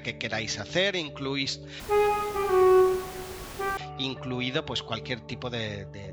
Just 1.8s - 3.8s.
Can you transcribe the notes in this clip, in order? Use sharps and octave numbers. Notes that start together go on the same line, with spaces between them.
G#4
G4
G4
F#4
G4